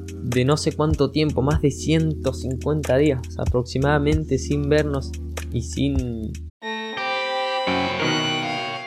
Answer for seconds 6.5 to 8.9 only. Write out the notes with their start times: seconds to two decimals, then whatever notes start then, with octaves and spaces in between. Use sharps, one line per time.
6.63 A3 A#6
6.97 C4 G4 B5
7.67 F#2 C#5 G5
8.00 B2 D#3 A#4 F#6
8.45 F5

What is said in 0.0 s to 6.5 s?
de no sé cuánto tiempo, más de 150 días aproximadamente sin vernos y sin